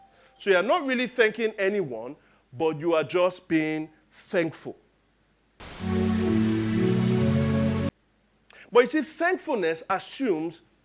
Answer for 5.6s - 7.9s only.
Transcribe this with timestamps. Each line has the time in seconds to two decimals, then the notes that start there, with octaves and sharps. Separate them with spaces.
5.77 F#2 F#3 A3 F#4
6.22 A2 A3 E4
6.68 B2 F#3 A3 F#4
7.14 F#2 C#3 A3 C#5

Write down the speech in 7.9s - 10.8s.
But you see, thankfulness assumes